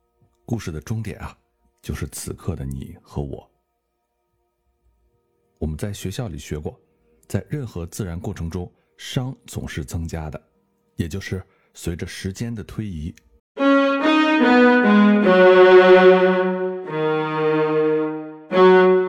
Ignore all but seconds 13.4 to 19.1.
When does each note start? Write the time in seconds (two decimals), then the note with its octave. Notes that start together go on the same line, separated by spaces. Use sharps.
13.61 C#4
14.02 D#4
14.43 B3
14.84 G#3
15.24 F#3
16.87 D#3
18.52 F#3